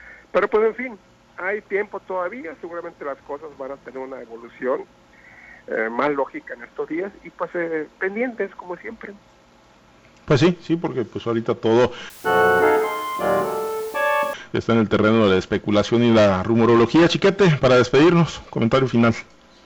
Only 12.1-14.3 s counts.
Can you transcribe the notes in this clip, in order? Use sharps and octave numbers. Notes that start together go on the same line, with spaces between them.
F#2 B2 F3 F#4 A4 F#6
D#4 G#4 A4 F5
C6
D#2 A#2 F#3 G#3 F4 D5
A4
C#5 D5 A5 C#6 D6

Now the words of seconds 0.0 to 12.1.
pero pues en fin, hay tiempo todavía, seguramente las cosas van a tener una evolución eh, más lógica en estos días y pues eh, pendientes como siempre. Pues sí, sí, porque pues ahorita todo